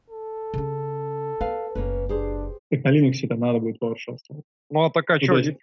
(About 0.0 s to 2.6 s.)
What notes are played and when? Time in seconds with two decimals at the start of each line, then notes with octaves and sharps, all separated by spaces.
0.10 A4
0.54 C#3 C#4
1.41 B3 B4 F5
1.75 F#1 A#3 C#4 B4
2.09 D4 G4 G#4 C5